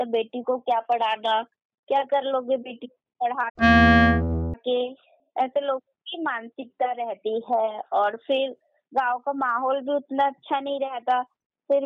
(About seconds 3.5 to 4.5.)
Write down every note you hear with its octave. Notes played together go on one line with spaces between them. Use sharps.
E2 A#3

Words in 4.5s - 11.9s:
के? ऐसे लोगों की मानसिकता रहती है और फिर गाँव का माहौल भी उतना अच्छा नहीं रहता। फिर